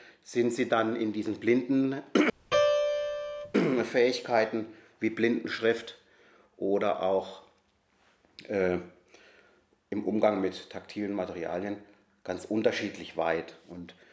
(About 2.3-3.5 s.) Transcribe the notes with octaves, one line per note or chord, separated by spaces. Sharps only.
C5 D5